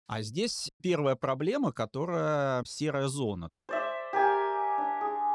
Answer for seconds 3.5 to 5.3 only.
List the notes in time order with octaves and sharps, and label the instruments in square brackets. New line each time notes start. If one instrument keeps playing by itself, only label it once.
[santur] C5 D5 E5
G4 A#4 G#5
D4
G#4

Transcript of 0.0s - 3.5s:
А здесь первая проблема, которая серая зона.